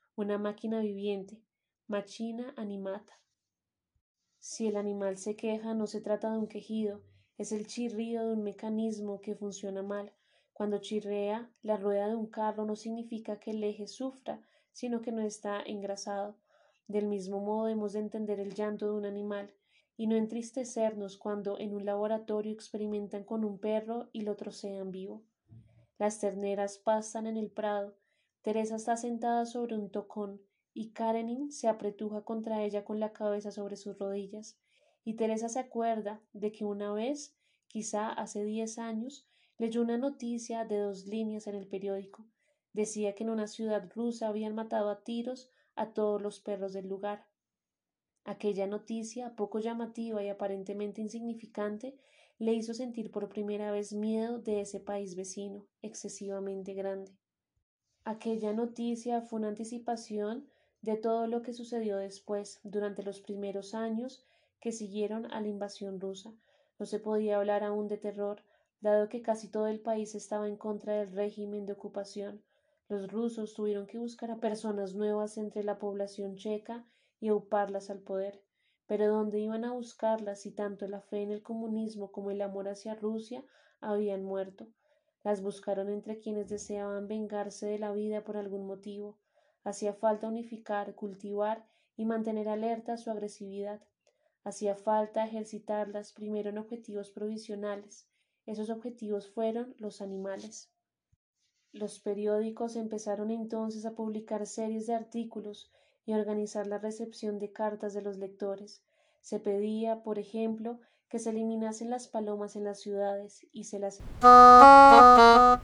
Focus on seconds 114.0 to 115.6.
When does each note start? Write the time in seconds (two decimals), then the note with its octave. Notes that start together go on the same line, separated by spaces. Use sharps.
114.23 B3
114.61 C#4
114.91 A#3
114.97 B3
115.17 A#3
115.34 B3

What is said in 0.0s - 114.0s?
una máquina viviente, machina animata. Si el animal se queja, no se trata de un quejido, es el chirrido de un mecanismo que funciona mal. Cuando chirrea la rueda de un carro no significa que el eje sufra, sino que no está engrasado. Del mismo modo hemos de entender el llanto de un animal. y no entristecernos cuando en un laboratorio experimentan con un perro y lo trocean vivo. Las terneras pastan en el prado, Teresa está sentada sobre un tocón, y Karenin se apretuja contra ella con la cabeza sobre sus rodillas, y Teresa se acuerda de que una vez, quizá hace diez años, leyó una noticia de dos líneas en el periódico. Decía que en una ciudad rusa habían matado a tiros a todos los perros del lugar. Aquella noticia, poco llamativa y aparentemente insignificante, le hizo sentir por primera vez miedo de ese país vecino, excesivamente grande. Aquella noticia fue una anticipación de todo lo que sucedió después, durante los primeros años que siguieron a la invasión rusa. No se podía hablar aún de terror, dado que casi todo el país estaba en contra del régimen de ocupación. Los rusos tuvieron que buscar a personas nuevas entre la población checa y auparlas al poder. Pero ¿dónde iban a buscarlas si tanto la fe en el comunismo como el amor hacia Rusia habían muerto? Las buscaron entre quienes deseaban vengarse de la vida por algún motivo. Hacía falta unificar, cultivar y mantener alerta su agresividad. Hacía falta ejercitarlas primero en objetivos provisionales. Esos objetivos fueron los animales. Los periódicos empezaron entonces a publicar series de artículos y organizar la recepción de cartas de los lectores. Se pedía, por ejemplo, que se eliminasen las palomas en las ciudades, y se las